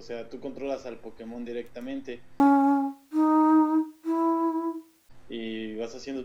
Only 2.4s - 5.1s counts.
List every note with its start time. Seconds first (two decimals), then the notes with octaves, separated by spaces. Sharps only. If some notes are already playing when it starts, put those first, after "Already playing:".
Already playing: C#4
3.13 D#4
4.05 E4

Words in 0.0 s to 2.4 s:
sea, tú controlas al Pokémon directamente